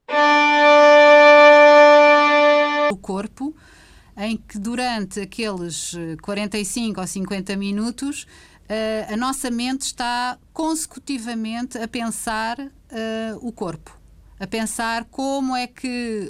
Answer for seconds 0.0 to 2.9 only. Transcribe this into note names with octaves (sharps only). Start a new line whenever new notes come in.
D4 D5